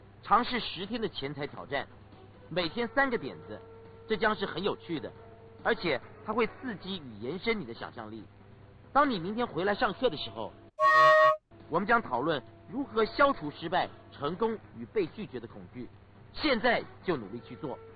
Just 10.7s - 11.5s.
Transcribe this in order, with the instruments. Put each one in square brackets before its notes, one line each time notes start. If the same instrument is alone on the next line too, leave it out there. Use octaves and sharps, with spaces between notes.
[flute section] D#5 C#6